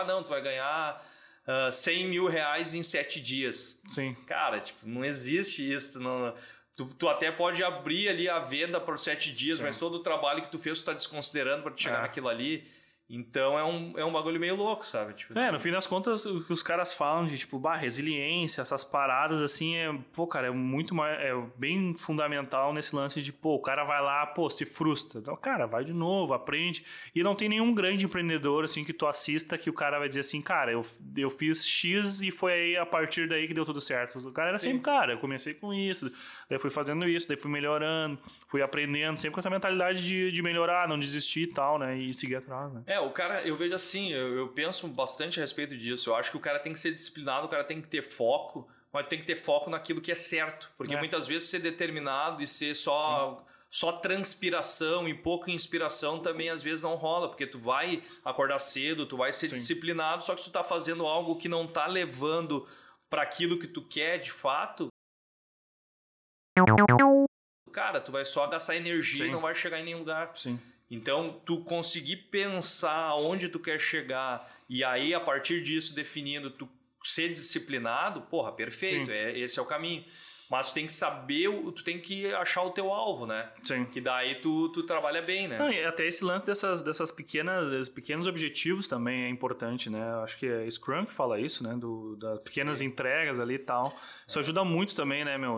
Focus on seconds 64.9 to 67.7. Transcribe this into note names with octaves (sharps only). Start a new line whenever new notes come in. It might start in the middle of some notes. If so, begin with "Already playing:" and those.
F#3
A2
G#3
B2
C#4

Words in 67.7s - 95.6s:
cara, tu vai só gastar energia Sim. e não vai chegar em nenhum lugar. Sim. Então, tu conseguir pensar aonde tu quer chegar e aí, a partir disso, definindo, tu ser disciplinado, porra, perfeito, Sim. é, esse é o caminho. Mas tu tem que saber, tu tem que achar o teu alvo, né? Sim. Que daí tu, tu trabalha bem, né? Não, e até esse lance dessas, dessas pequenas, desses pequenos objetivos também é importante, né? Acho que é Scrum que fala isso, né? Do, das pequenas entregas ali e tal. Isso ajuda muito também, né, meu?